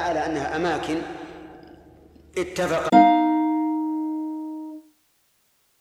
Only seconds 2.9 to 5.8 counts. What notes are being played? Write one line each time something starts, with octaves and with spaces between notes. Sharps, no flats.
D#4 F5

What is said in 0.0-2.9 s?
على أنها أماكن اتفق